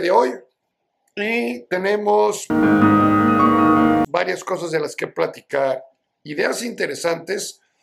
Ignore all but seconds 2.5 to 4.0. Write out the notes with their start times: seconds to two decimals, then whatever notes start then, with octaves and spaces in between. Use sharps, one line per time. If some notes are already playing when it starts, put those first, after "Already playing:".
Already playing: G#2 D#3 A#3
2.63 G#2
2.81 G#2 D#6
3.00 D#3 D#6
3.19 A#3
3.28 D#6
3.39 A#3 C#6
3.58 D#3 D#6
3.76 A#3